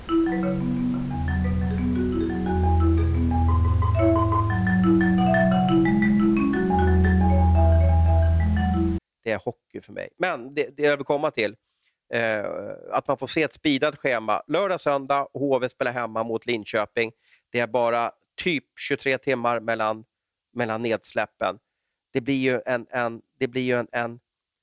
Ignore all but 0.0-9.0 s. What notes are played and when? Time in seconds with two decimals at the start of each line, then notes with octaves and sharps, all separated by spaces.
0.09 E4
0.26 F#3
0.32 B4
0.43 C#3 C#5
0.60 B3
0.77 B3
0.94 C#3
1.11 E2
1.28 F#3
1.44 B2 B4
1.62 F#3
1.71 G#4
1.78 B3
1.95 B3 F#4
2.12 E4
2.21 G#4
2.30 F#3
2.46 E2 F#4
2.63 E2
2.80 E4
2.97 B2 G#4
3.15 B3
3.31 E2
3.49 G#2
3.65 G#2
3.82 G#2
3.95 E5
3.99 E4 C#5
4.16 G#2
4.32 G#2
4.50 F#3
4.67 F#3
4.84 E4
5.01 F#3
5.18 B2 F#5
5.27 E5
5.34 F#3
5.51 C#3 F#5
5.69 E4
5.85 G#3
6.02 G#3
6.19 E4
6.37 C#4
6.53 F#3 F#4
6.70 E2
6.79 F#4
6.87 F#3
7.04 F#3 G#4
7.21 E2
7.30 C#5
7.38 E2
7.55 E2 E5
7.72 E3
7.81 C#5
7.89 E2
8.06 E2 E5
8.23 E3
8.40 G#3
8.57 F#3 F#5
8.74 E4